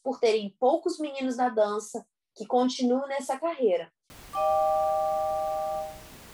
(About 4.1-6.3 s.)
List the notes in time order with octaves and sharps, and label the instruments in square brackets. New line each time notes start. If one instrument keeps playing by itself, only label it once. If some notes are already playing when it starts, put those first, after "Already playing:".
[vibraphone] D#5 G5 D6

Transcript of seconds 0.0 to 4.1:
por terem poucos meninos na dança, que continuam nessa carreira.